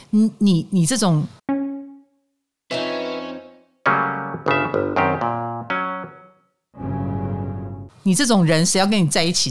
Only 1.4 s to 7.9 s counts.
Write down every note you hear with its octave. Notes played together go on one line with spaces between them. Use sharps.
C#4
F2 C4 C#4 D#4 B4 E5
C#3 F#3 G3 A3 A#3 C#4
G1 C#3 D4 E5
G1
F#2 D#3 C4 G4
A#2
F#3 C#4
G1 A2 C#3 F#3